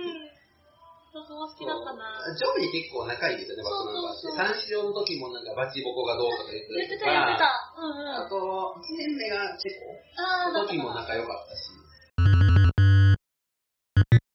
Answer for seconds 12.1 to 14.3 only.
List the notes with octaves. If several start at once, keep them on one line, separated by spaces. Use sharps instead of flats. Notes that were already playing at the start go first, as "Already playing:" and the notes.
F2
G2
F2
G2
F2
G2
F2
G2
G2
A#2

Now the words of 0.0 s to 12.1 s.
うん。そこも好きだったな。ジョイ結構仲いいですよね、バックナンバーって。三四郎の時もなんかバチボコがどうとか言って言ってたたりとか。言ってた。うんうん。あと、1年目がチェコ。あの時も仲良かったし、